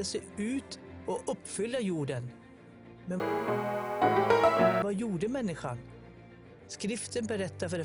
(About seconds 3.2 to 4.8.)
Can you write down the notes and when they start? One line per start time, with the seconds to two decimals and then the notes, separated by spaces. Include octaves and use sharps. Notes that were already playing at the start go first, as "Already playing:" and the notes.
Already playing: A2 E3 G3 A#3 G#4
3.48 B2 G#3
4.02 A2 E3 G#3 F#4
4.16 G4
4.30 A#4
4.43 E5
4.57 A#2 F#3 A#3